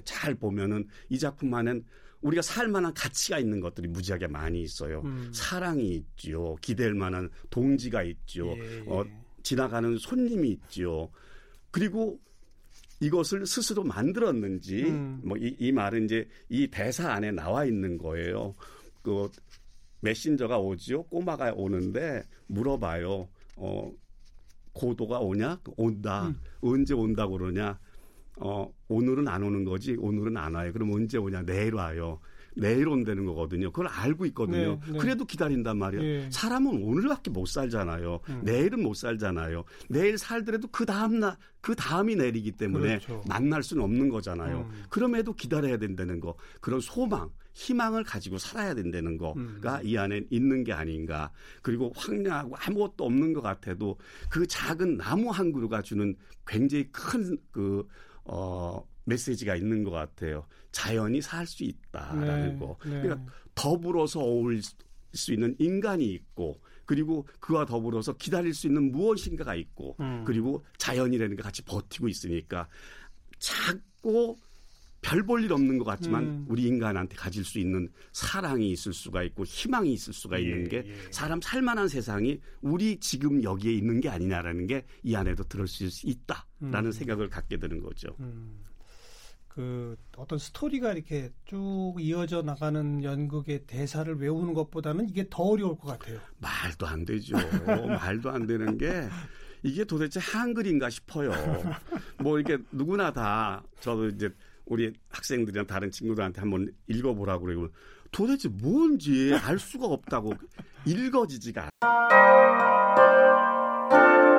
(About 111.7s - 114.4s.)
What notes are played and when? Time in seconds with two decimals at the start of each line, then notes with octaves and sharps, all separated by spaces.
111.82 A#3
112.10 G3 C5 D#5
112.60 A#3
112.97 C5 D5 G5
113.90 C4 D4 F4 A4